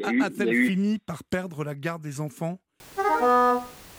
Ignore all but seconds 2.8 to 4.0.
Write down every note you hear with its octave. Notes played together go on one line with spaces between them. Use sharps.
G4
G#4
D#4
A#4
B3